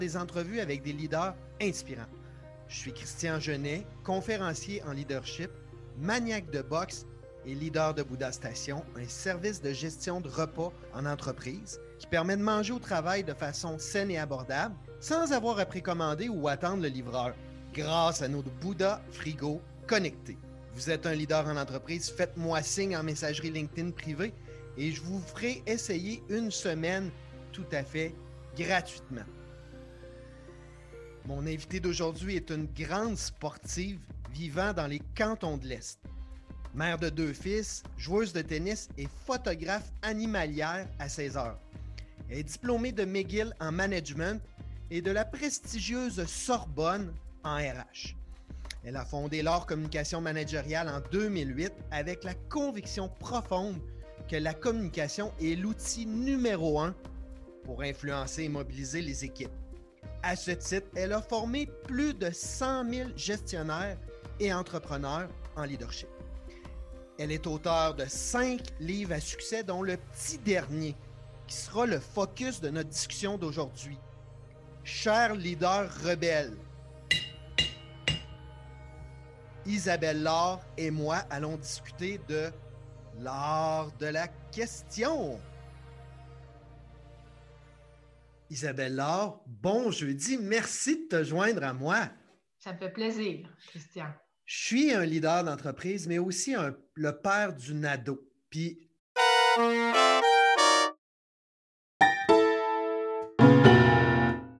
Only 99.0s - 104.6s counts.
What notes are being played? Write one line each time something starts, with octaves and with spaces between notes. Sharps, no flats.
A#4 B4 F5 F#5 A#5 B5
A#3
C4 F4 A4 D5 E5
A#4 G5
D#4 F4 F#4 A#4 C#5 D5
G5 A6 A#6
E4 A4 A5
A#2 C#3 B3
F1 A#2 F#4 F#7